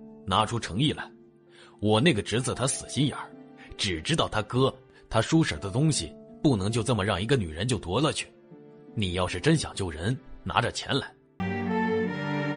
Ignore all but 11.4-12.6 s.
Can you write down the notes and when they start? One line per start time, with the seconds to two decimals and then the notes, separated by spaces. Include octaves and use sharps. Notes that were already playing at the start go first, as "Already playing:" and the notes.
Already playing: G2 F#3 A#3 G4
11.70 A4
12.11 D3 G3 D4 A#4